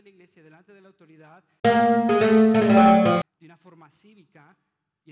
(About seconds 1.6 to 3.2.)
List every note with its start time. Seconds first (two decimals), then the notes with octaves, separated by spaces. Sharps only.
1.65 A#3
2.09 G#3
2.21 A3
2.54 A3
2.62 G#3
2.69 G3
2.77 F#3
3.05 F3